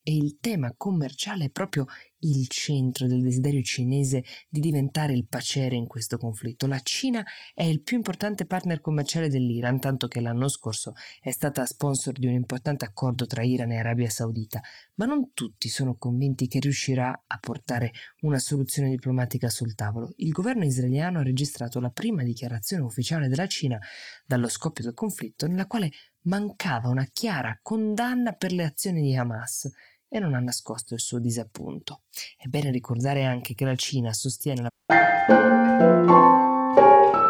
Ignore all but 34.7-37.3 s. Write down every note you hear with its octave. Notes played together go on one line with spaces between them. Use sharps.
F5 G5 G6 A6 C7
A#3 C5 G5 F#6
F3 B4 E5
C4 A5 C6 C#6
G4 A#4 C#5 G#5
E6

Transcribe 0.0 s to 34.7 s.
e il tema commerciale è proprio il centro del desiderio cinese di diventare il pacere in questo conflitto. La Cina è il più importante partner commerciale dell'Iran, tanto che l'anno scorso è stata sponsor di un importante accordo tra Iran e Arabia Saudita, ma non tutti sono convinti che riuscirà a portare una soluzione diplomatica sul tavolo. Il governo israeliano ha registrato la prima dichiarazione ufficiale della Cina dallo scoppio del conflitto, nella quale mancava una chiara condanna per le azioni di Hamas e non ha nascosto il suo disappunto. È bene ricordare anche che la Cina sostiene la